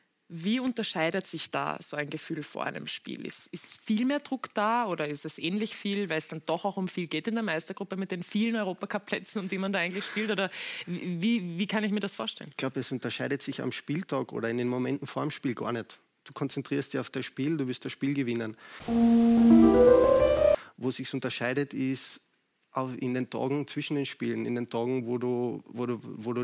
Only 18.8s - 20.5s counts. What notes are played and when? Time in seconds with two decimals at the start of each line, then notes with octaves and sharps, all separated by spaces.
18.88 A#3
19.37 A#3
19.50 E4
19.62 G4
19.74 B4
19.87 C5
20.04 C#5
20.20 D5
20.37 D#5